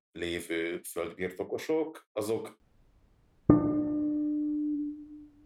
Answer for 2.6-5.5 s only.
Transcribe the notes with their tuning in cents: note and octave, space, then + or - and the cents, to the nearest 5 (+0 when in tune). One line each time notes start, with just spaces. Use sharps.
D4 +30